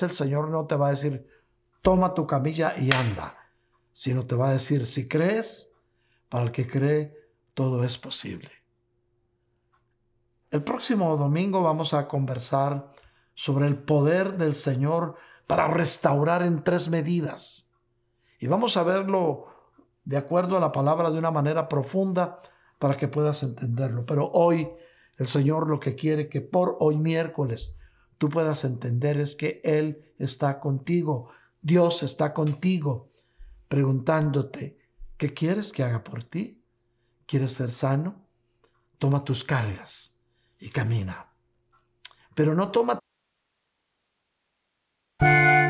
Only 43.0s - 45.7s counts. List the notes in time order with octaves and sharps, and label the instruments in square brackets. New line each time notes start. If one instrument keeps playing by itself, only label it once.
[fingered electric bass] D3 [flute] F4 [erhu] F#5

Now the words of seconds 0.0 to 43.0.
el Señor no te va a decir, toma tu camilla y anda, sino te va a decir, si crees, para el que cree, todo es posible. El próximo domingo vamos a conversar sobre el poder del Señor para restaurar en tres medidas. Y vamos a verlo de acuerdo a la palabra de una manera profunda para que puedas entenderlo. Pero hoy el Señor lo que quiere que por hoy miércoles tú puedas entender es que Él está contigo, Dios está contigo, preguntándote, ¿qué quieres que haga por ti? ¿Quieres ser sano? Toma tus cargas y camina. Pero no toma